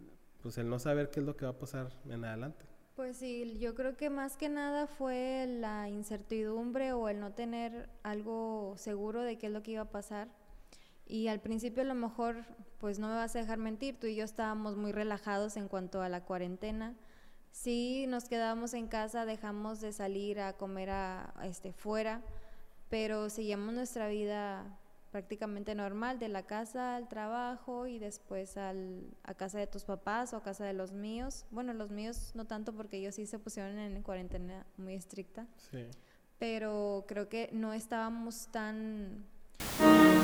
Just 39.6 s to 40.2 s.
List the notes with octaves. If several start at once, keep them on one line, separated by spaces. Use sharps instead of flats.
D#3 F#3 A3 D#4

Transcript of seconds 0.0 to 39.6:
pues el no saber qué es lo que va a pasar en adelante. Pues sí, yo creo que más que nada fue la incertidumbre o el no tener algo seguro de qué es lo que iba a pasar. Y al principio a lo mejor, pues no me vas a dejar mentir, tú y yo estábamos muy relajados en cuanto a la cuarentena Sí, nos quedábamos en casa, dejamos de salir a comer a, este, fuera, pero seguíamos nuestra vida prácticamente normal, de la casa al trabajo y después al, a casa de tus papás o a casa de los míos. Bueno, los míos no tanto porque ellos sí se pusieron en cuarentena muy estricta. Sí. Pero creo que no estábamos tan,